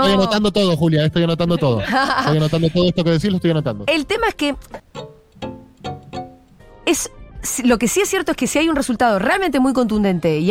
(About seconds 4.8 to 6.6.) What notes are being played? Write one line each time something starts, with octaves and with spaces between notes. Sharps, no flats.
C#4 A4 B4 D#5
A1 F2 D4 G#5
C#2 F#2 D#4 A#4 D5 F#5
F2 D5 F#5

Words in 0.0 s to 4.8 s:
Estoy anotando todo, Julia, estoy anotando todo. Estoy anotando todo esto que decís, lo estoy anotando. El tema es que